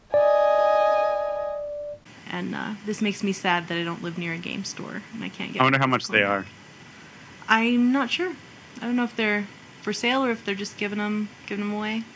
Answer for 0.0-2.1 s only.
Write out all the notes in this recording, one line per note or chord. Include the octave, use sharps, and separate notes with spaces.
D5 D#5 G#5